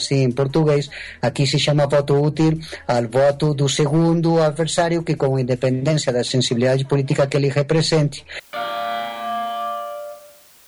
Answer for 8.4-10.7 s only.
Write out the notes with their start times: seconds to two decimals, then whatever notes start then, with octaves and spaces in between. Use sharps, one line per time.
8.54 D5 F5